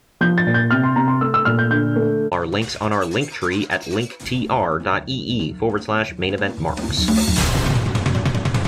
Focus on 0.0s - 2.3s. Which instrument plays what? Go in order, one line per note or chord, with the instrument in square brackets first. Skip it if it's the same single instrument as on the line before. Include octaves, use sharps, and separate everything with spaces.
[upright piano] F3 G6
A6
A#2
G6
C3 F6
C6
C3 A#5
C6
A3 E6
E6
A#2 F6
G6
D3 G6
A3